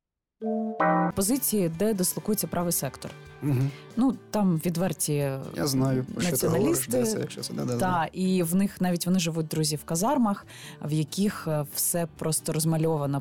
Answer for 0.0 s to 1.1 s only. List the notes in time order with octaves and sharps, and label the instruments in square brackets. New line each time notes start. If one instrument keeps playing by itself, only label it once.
[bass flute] A3 [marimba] A4 D#5 F5
[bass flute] F3 [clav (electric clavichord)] D#4 G4 B4 [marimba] C#5 C#6 E6